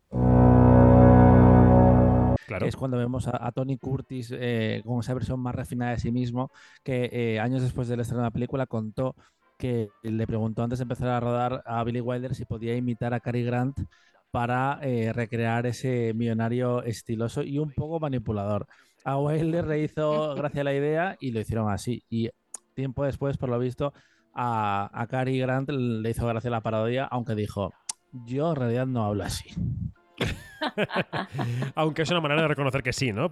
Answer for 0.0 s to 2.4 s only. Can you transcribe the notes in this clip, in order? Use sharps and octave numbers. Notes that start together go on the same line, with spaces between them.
B1 F#2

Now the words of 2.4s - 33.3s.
Claro. Es cuando vemos a, a Tony Curtis eh, con esa versión más refinada de sí mismo, que eh, años después del estreno de la película contó que le preguntó antes de empezar a rodar a Billy Wilder si podía imitar a Cary Grant para eh, recrear ese millonario estiloso y un poco manipulador. A Wilder le hizo gracia la idea y lo hicieron así. Y tiempo después, por lo visto, a, a Cary Grant le hizo gracia la parodia, aunque dijo, yo en realidad no hablo así. Aunque es una manera de reconocer que sí, ¿no?